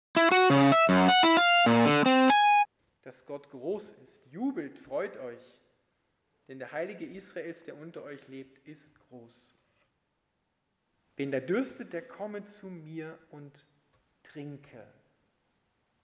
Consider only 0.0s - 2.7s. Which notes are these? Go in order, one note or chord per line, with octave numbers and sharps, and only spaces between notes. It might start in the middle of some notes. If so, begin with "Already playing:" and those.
E4
F#4
C#3
E5
F#2
F#5
E4
F5
A#2
D3
C4
G#5